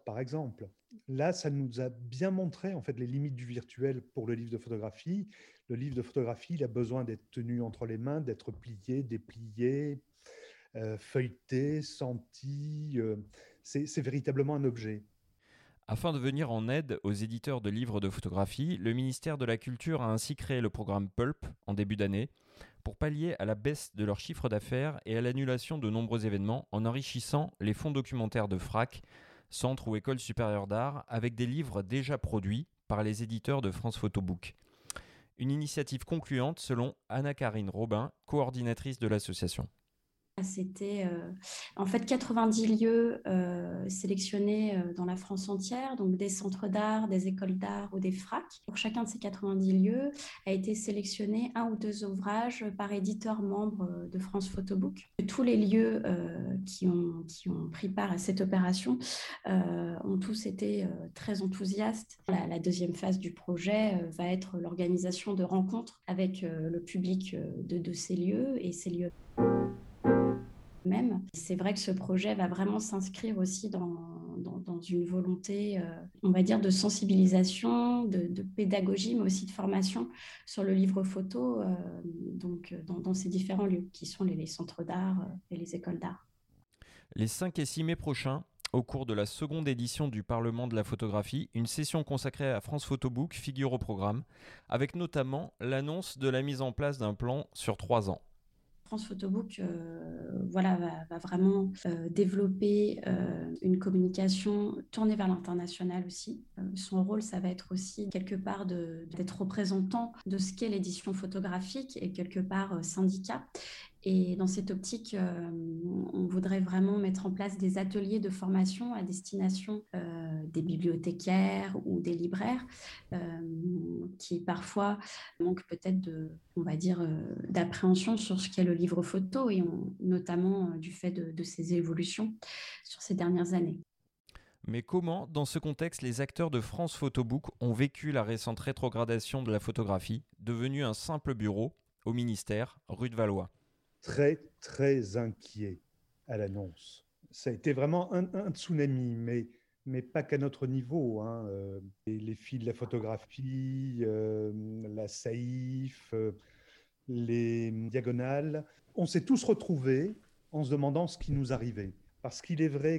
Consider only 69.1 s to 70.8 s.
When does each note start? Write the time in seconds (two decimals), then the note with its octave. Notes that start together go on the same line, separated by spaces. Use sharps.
69.38 A#2 G3 C4 G4 A#4
70.04 A#2 G3 C4 G4 A#4